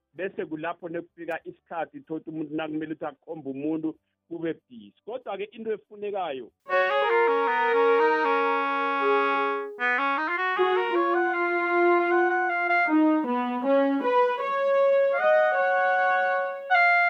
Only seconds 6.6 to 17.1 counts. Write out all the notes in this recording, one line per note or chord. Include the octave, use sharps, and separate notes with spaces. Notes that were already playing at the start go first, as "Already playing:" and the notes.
F#4 C#5
G#4
F4 A#4
C#4
B3
C#4
D#4
C#4
G#4
B3
C#4
D#4
F4
F#4
F#4 G#4
A#4
F4 C#5
F#5
F5
F5
F#5
F#5
F5
F5
D#4
B3
C#4
B4
C#5
F5
D#5 F#5
C#5
F#5
F5